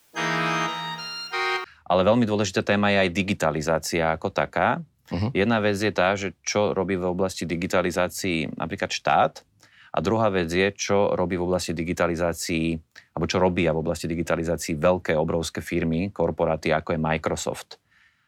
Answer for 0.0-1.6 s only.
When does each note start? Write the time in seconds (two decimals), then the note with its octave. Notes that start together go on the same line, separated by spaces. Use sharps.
0.16 E3 A#3 D#4 G#4 G6
0.66 A#5
0.97 F6
1.32 F#4 A#4 G5 C6 D#6